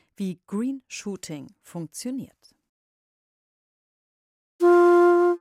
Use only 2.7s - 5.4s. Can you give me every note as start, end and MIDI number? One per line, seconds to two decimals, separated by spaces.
4.61 5.32 65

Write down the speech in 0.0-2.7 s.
wie Green Shooting funktioniert.